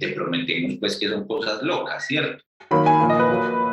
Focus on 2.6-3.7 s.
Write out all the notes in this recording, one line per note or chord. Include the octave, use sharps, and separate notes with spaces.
D#3 F#3 A#3 B5
G#5
A#2 F3 A#3
D#5
B4
A#2 F#3 A#3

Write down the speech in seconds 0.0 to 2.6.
te prometemos pues que son cosas locas, ¿cierto?